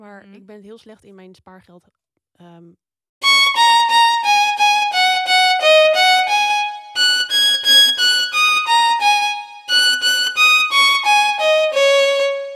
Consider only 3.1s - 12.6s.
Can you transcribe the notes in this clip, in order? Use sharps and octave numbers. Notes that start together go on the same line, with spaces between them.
C#6
A#5
A#5
G#5
G#5
F#5
F#5
D#5
F#5
G#5
F#6
G#6
G#6
F#6
D#6
A#5
G#5
F#6
F#6
D#6
C#6
G#5
D#5
C#5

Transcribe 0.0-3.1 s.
Maar Mhm. ik ben heel slecht in mijn spaargeld ehm,